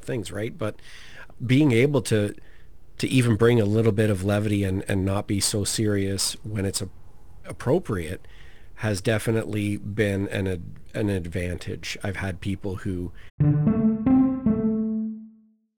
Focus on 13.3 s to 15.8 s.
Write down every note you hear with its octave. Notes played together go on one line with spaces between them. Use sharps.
D3
A3
C4
A3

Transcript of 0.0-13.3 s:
things right? But being able to to even bring a little bit of levity and, and not be so serious when it's a, appropriate has definitely been an an advantage. I've had people who